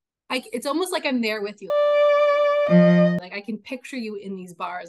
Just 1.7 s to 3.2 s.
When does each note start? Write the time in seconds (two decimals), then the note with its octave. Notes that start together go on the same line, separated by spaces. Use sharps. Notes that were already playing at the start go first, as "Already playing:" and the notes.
Already playing: D5
2.69 F3 D#5